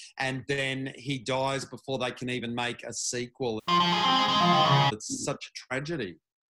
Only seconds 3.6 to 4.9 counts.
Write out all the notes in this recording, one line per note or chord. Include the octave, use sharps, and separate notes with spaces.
F3
F3
G#3
C4
G#3
G#3
F3
D#3
C#3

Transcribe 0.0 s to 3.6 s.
and then he dies before they can even make a sequel.